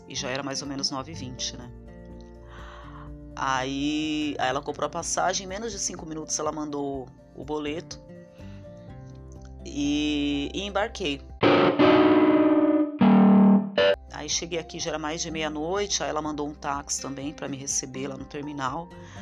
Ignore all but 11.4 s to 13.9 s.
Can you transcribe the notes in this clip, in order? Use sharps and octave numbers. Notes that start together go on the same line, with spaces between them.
D4 F4 F#4 A#4 C5 C#5
D4 D#4 F#4 C5 D5 D#5
G3 A#3
B4 D5